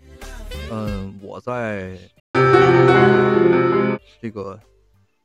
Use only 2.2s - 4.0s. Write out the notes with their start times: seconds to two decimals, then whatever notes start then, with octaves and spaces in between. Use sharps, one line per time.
2.35 C3 G4
2.53 F3 F#4
2.62 G4
2.75 C3
2.88 F#4
2.95 G#3
3.14 C3
3.34 F3
3.53 C3
3.72 G#3